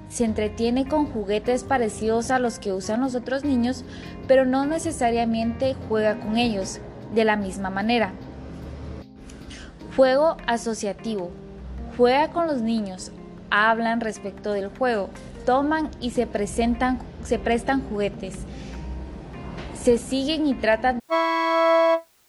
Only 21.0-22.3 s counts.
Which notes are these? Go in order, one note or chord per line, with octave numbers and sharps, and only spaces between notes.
E4 E5 C#6